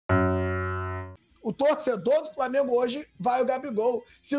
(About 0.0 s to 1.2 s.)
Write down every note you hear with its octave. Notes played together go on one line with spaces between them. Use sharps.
F#2